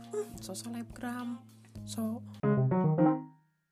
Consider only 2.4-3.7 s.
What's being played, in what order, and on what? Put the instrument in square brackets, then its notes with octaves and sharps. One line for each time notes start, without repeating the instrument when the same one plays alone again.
[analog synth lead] C#3 [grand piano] G#3
[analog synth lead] C3
[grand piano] F#3
[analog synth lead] D#3
[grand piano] D#3 [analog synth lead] F3
[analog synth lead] C4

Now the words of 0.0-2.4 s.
Hmm, so selebgram so